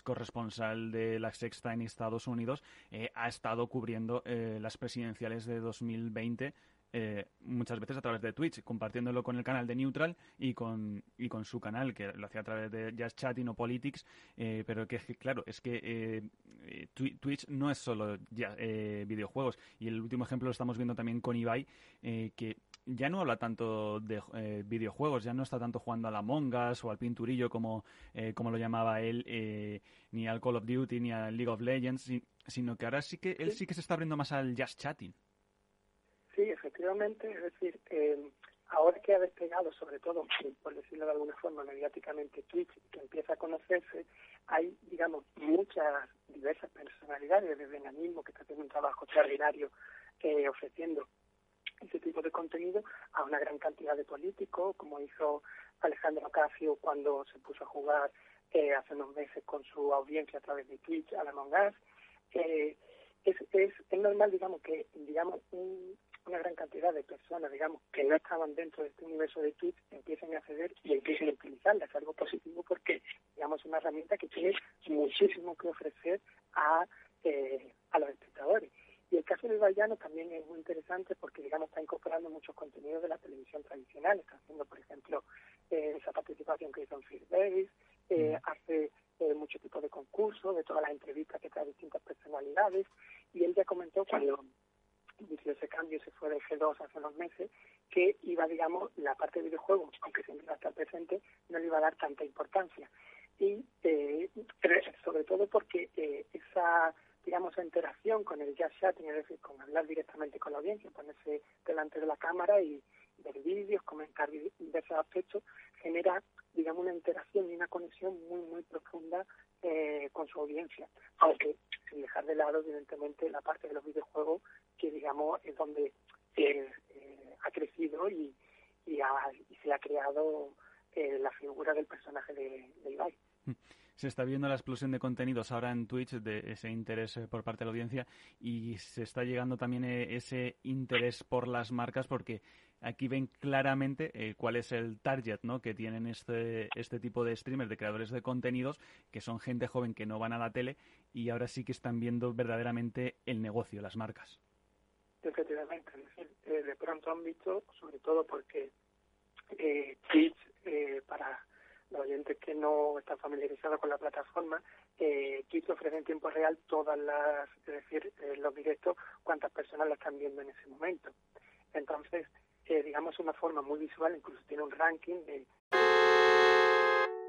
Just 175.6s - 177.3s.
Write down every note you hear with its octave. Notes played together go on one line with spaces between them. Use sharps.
F#4 G#4 A4 C5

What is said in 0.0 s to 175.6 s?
corresponsal de La Sexta en Estados Unidos, eh, ha estado cubriendo eh, las presidenciales de 2020 eh, muchas veces a través de Twitch, compartiéndolo con el canal de Neutral y con, y con su canal, que lo hacía a través de Just Chatting o Politics, eh, pero que, claro, es que eh, eh, Twi- Twitch no es solo ya, eh, videojuegos, y el último ejemplo lo estamos viendo también con Ibai, eh, que ya no habla tanto de eh, videojuegos, ya no está tanto jugando a la Mongas o al pinturillo como, eh, como lo llamaba él, eh, ni al Call of Duty ni al League of Legends, si- sino que ahora sí que él sí que se está abriendo más al Just Chatting. Sí, efectivamente, es decir, eh, ahora que ha despegado, sobre todo, por decirlo de alguna forma, mediáticamente Twitch, que empieza a conocerse, hay, digamos, muchas diversas personalidades, desde Enanismo, que está haciendo un trabajo extraordinario eh, ofreciendo ese tipo de contenido, a una gran cantidad de políticos, como hizo Alejandro Ocasio cuando se puso a jugar eh, hace unos meses con su audiencia a través de Twitch a la Among Us. Eh, es normal, digamos, que digamos un- una gran cantidad de personas, digamos, que no estaban dentro de este universo de Twitch, empiecen a acceder y empiecen a utilizarla. Es algo positivo porque, digamos, es una herramienta que tiene muchísimo que ofrecer a, eh, a los espectadores. Y el caso del Bayano también es muy interesante porque, digamos, está incorporando muchos contenidos de la televisión tradicional. Está haciendo, por ejemplo, eh, esa participación que hizo en Fear Days, eh, hace eh, mucho tipo de concursos, de todas las entrevistas que trae distintas personalidades. Y él ya comentó cuando ese cambio, se fue de G2 hace unos meses, que iba, digamos, la parte de videojuegos, aunque siempre iba a estar presente, no le iba a dar tanta importancia. Y eh, sobre todo porque eh, esa, digamos, interacción con el jazz chatting, es decir, con hablar directamente con la audiencia, ponerse delante de la cámara y ver vídeos, comentar di- diversos aspectos, genera, digamos, una interacción y una conexión muy, muy profunda eh, con su audiencia. Aunque sin dejar de lado, evidentemente, la parte de los videojuegos, que, digamos, es donde eh, eh, ha crecido y, y, ha- y se ha creado eh, la figura del personaje de, de Ibai. Se está viendo la explosión de contenidos ahora en Twitch, de ese interés eh, por parte de la audiencia, y se está llegando también eh, ese interés por las marcas, porque aquí ven claramente eh, cuál es el target ¿no? que tienen este, este tipo de streamers, de creadores de contenidos, que son gente joven que no van a la tele, y ahora sí que están viendo verdaderamente el negocio, las marcas. Efectivamente, es decir, eh, de pronto han visto, sobre todo porque eh, Twitch, eh, para los oyentes que no están familiarizados con la plataforma, eh, Twitch ofrece en tiempo real todas las, es decir, eh, los directos, cuántas personas la están viendo en ese momento. Entonces, eh, digamos, una forma muy visual, incluso tiene un ranking de